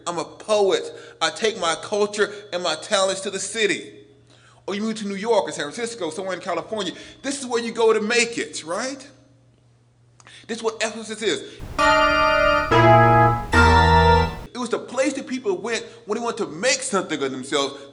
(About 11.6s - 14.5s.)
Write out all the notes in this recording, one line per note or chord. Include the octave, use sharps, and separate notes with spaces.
D4 D#5 F6 D7
A#2 E4 G#4
E2 A#4 A5 A6 B6 E7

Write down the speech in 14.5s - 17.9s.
It was the place that people went when they wanted to make something of themselves,